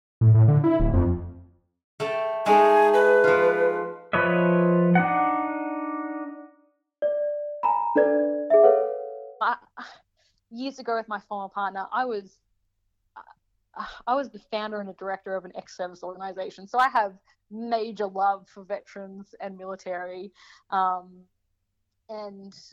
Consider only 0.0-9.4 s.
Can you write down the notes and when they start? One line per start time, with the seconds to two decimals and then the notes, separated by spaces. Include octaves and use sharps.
0.21 A2
0.34 A2
0.48 D3
0.64 E4
0.80 D1
0.93 F2
2.00 A3 G5 A5
2.46 G#3 A3 D#4 G#5
2.94 B4
3.24 F3 F4
4.13 F3 B4 C#5 D#5 E5
4.95 D4 D#4 F#5
7.02 D5
7.63 G#5 A#5 B5
7.96 D4 A4 B4 D5 G#6
8.50 G#4 E5
8.63 A4 B4 C#5 F5 F#5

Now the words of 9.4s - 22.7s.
I, years ago with my former partner, I was. I was the founder and a director of an ex-service organization, so I have major love for veterans and military. Um, and